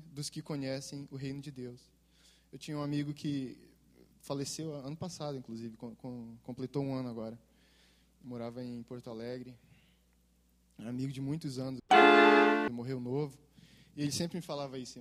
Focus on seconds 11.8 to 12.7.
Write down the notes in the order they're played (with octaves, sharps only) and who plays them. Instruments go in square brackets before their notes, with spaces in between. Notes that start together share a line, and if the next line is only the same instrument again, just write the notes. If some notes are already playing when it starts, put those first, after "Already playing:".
[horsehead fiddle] A3 D4 [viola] F4 A5 [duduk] G#4 [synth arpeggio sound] F#5